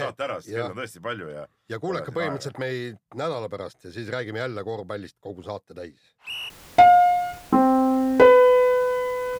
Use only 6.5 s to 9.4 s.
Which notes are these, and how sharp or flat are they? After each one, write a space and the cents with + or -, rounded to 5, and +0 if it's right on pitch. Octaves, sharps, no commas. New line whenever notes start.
F5 +30
C4 +0
B4 +20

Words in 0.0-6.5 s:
saate ära, sest kell on tõesti palju ja. ja kuulake põhimõtteliselt meid nädala pärast ja siis räägime jälle korvpallist kogu saate täis.